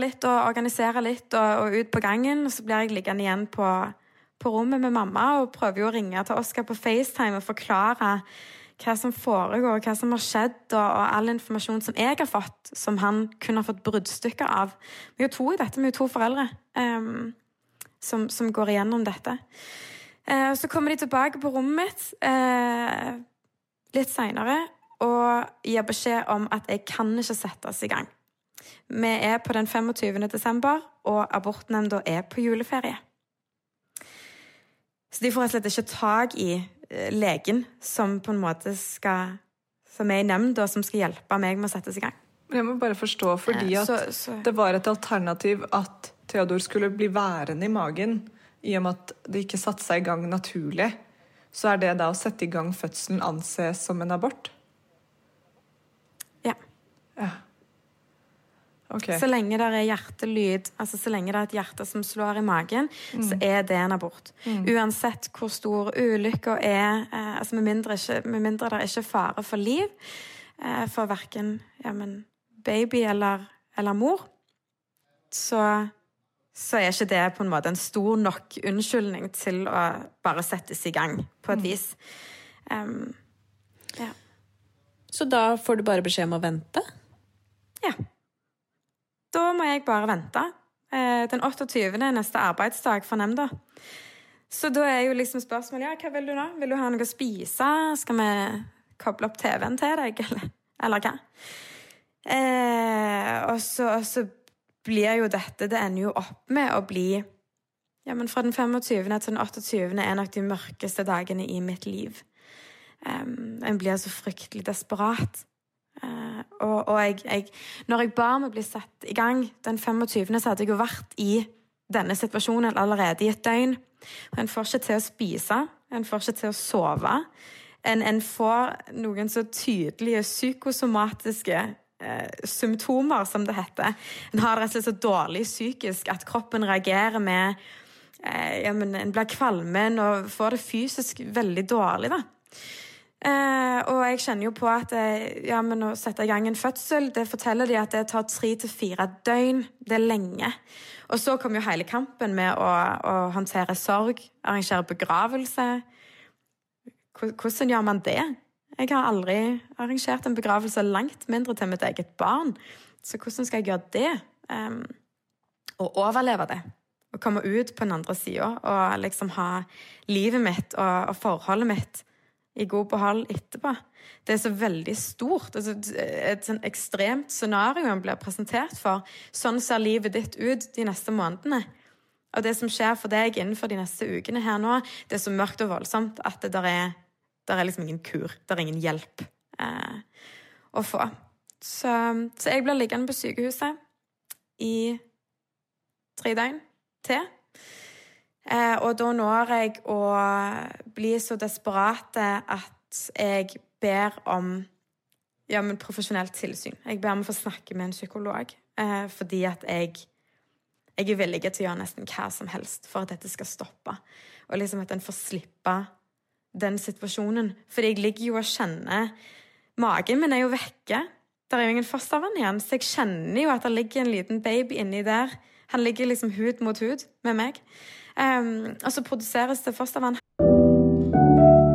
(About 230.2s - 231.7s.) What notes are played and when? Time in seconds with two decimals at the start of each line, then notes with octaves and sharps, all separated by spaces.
230.39 E2 C3 E3 G3 B3 D5
231.13 D2 D3 F#3 F#5
231.38 E5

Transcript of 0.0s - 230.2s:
litt og organisere litt og, og ut på gangen. Og så blir jeg liggende igjen på, på, rommet med mamma og prøver jo å ringe til Oskar på FaceTime og forklare hva som foregår, hva som har skjedd, og, og, all informasjon som jeg har fått, som han kun har fått bruddstykker av. Vi er jo to i dette, vi er jo to foreldre um, som, som, går igjennom dette. Uh, så kommer de tilbake på rommet mitt uh, litt seinere og gir beskjed om at jeg kan ikke settes i gang. Vi er på den 25. desember, og abortnemnda er på juleferie. Så de får rett og slett ikke tak i eh, legen som på en måte skal som er i nemnda, som skal hjelpe meg med å settes i gang. Jeg må bare forstå, fordi Eh, at så- så- det var et alternativ at Theodor skulle bli værende i magen, i og med at det ikke satte seg i gang naturlig, så er det da å sette i gang fødselen anses som en abort? Ja. Ja. Ok. Så lenge det er hjertelyd, altså så lenge det er et hjerte som slår i magen, så Mm. er det en abort. Uansett hvor stor ulykka er, eh, altså med mindre, ikke, med mindre det ikke er fare for liv eh, for verken ja, men baby eller, eller mor, så, så er ikke det på en måte en stor nok unnskyldning til å bare settes i gang, på et vis. Um, ja. Så da får du bare beskjed om å vente? Ja. Da må jeg bare vente. Eh, Den 28. er neste arbeidsdag for nemnda. Så da er jo liksom spørsmålet ja, hva vil du da? Vil du ha noe å spise? Skal vi koble opp TV-en til deg, eller, eller hva? Eh, og, så, og så blir jo dette Det ender jo opp med å bli Ja, men fra den 25. til den 28. er nok de mørkeste dagene i mitt liv. Um, en blir så fryktelig desperat. Eh, og, og jeg, jeg, når jeg ba å bli satt i gang den 25., så hadde jeg jo vært i denne situasjonen allerede i et døgn. Og en får ikke til å spise, en får ikke til å sove. En, en får noen så tydelige psykosomatiske eh, symptomer, som det heter. En har det rett og slett så dårlig psykisk at kroppen reagerer med eh, ja, En blir kvalmen og får det fysisk veldig dårlig. da. Eh, og jeg kjenner jo på at eh, ja, men å sette i gang en fødsel det forteller de at det tar tre til fire døgn. Det er lenge. Og så kom jo hele kampen med å, å håndtere sorg, arrangere begravelse. Hvordan gjør man det? Jeg har aldri arrangert en begravelse, langt mindre til mitt eget barn. Så hvordan skal jeg gjøre det? Um, overleve det. Og komme ut på den andre sida og liksom ha livet mitt og, og forholdet mitt i god behold etterpå. Det er så veldig stort. Altså, et sånn ekstremt scenario en blir presentert for. Sånn ser livet ditt ut de neste månedene. Og det som skjer for deg innenfor de neste ukene her nå, det er så mørkt og voldsomt at det der er, der er liksom ingen kur. Det er ingen hjelp eh, å få. Så, så jeg blir liggende på sykehuset i tre døgn til. Eh, og da når jeg å bli så desperat at jeg ber om ja, men profesjonelt tilsyn. Jeg ber om å få snakke med en psykolog, eh, fordi at jeg jeg er villig til å gjøre nesten hva som helst for at dette skal stoppe. Og liksom at en får slippe den situasjonen. Fordi jeg ligger jo og kjenner Magen min er jo vekke. Det er jo ingen fostervann igjen, så jeg kjenner jo at det ligger en liten baby inni der. Han ligger liksom hud mot hud med meg. Um, og så produseres det fostervann